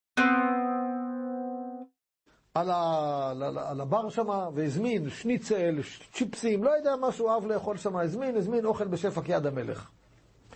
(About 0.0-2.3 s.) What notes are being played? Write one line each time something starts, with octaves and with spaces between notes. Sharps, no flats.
B3 C4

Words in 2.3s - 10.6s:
על, ה... על הבר שם והזמין שניצל, צ'יפסים, לא יודע מה שהוא אהב לאכול שם, הזמין, הזמין אוכל בשפע כיד המלך.